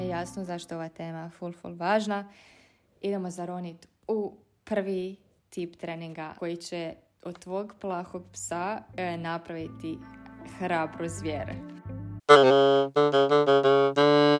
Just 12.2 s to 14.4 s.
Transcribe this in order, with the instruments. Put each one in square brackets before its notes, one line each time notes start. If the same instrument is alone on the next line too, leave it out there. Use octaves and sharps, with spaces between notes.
[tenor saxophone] D3
C#3
C3
C#3
D3
C#3
D3
C#3
C#3
D3